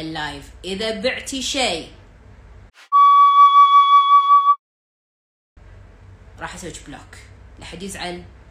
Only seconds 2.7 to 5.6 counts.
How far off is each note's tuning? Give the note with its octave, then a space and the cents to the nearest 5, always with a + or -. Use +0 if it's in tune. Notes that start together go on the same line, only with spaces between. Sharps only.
C#6 +45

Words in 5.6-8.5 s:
راح أسويك block. لا حد يزعل